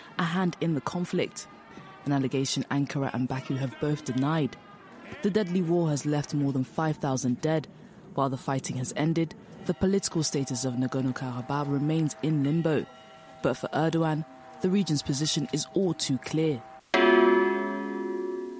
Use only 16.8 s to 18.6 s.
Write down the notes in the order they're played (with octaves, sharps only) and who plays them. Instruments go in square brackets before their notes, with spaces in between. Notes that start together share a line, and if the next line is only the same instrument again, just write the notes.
[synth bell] G#3 B3 C#4 F4 F#4 G#4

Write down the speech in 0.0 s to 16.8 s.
a hand in the conflict an allegation Ankara and Baku have both denied. The deadly war has left more than 5,000 dead. While the fighting has ended, the political status of Nagorno Karabakh remains in limbo. But for Erdogan, the region's position is all too clear.